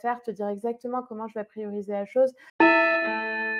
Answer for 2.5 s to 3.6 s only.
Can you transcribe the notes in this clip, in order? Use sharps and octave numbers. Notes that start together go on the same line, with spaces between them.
E4 E5 A6 D#7
A3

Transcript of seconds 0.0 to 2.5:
faire. Te dire exactement comment je vais prioriser la chose,